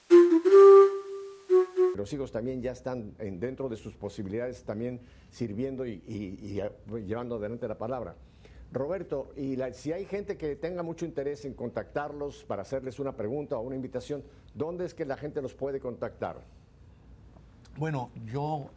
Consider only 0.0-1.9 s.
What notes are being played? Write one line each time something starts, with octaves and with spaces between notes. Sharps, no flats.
F4
E4
F#4
G4
F#4
F#4